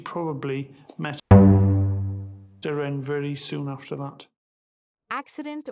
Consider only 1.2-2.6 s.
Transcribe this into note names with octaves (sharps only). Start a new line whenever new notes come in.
G2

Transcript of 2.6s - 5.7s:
her end very soon after that. Accident